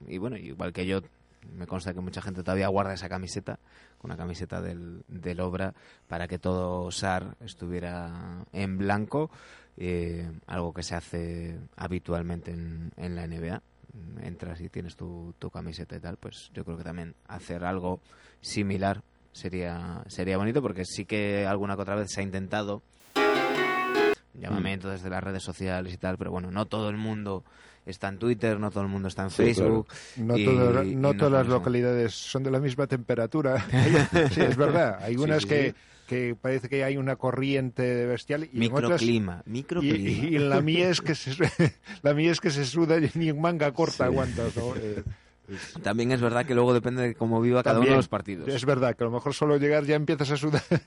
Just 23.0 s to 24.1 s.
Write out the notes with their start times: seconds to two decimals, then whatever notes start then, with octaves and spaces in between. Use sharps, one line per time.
23.16 C#4 E4 G4 G#4 B4 D#5
23.35 C4 F4 C5
23.55 B3 F#4
23.95 A3 C4 E4 F4 G#4